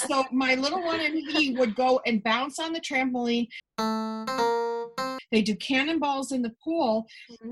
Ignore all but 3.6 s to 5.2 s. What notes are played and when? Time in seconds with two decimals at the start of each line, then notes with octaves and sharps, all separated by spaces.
3.79 A3
4.28 C4
4.38 A#3
4.98 C4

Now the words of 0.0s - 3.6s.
So my little one and he would go and bounce on the trampoline.